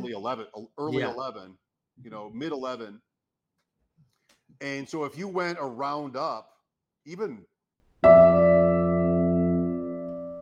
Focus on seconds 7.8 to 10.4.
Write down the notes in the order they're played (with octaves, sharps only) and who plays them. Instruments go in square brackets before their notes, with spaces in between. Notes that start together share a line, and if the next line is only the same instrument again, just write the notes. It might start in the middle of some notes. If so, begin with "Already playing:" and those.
[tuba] F2 [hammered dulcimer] D5 [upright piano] E5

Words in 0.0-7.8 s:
Early 11, early Yeah. 11, you know, mid 11. And so if you went a round up, even